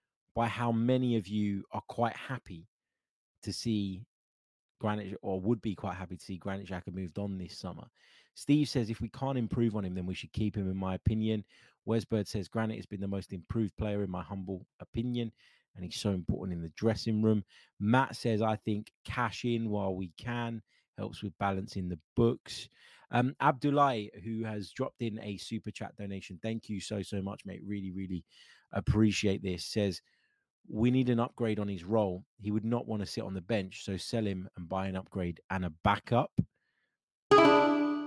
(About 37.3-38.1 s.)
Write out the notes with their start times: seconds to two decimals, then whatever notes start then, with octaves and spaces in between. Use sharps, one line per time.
37.31 G#4
37.38 E4
37.45 D4